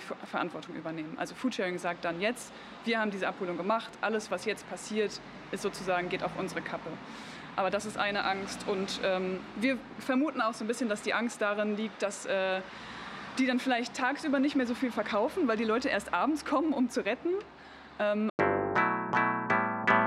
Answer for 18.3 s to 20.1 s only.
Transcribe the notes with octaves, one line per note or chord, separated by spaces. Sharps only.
G1 G2 F#3 C4 E4
B2 F#3 A3 E4
B2 F#3 A3 E4
A2 G3 B3 E4
A2 G3 B3 E4